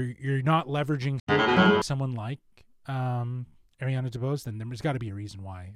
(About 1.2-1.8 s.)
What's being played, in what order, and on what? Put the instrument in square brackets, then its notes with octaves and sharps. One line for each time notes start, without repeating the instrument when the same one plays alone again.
[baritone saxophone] G#2 [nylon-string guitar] D3
[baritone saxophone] A2
B2
[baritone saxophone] A2 [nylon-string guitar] F#3
[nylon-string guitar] G#3